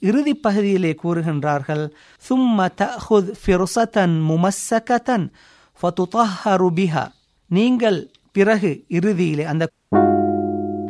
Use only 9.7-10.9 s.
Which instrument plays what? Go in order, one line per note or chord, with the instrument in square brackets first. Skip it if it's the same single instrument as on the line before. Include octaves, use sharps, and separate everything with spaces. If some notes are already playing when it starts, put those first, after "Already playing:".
[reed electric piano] G2 G#3 D#4 F4 F#4 F5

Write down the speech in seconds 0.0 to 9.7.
இறுதி பகுதியிலே கூறுகின்றார்கள் சும்ம தஹுத் ஃபிர்சதன் முமஸ்ஸகதன் ஃபதுதஹரு பிஹா. நீங்கள் பிறகு இறுதியிலே அந்த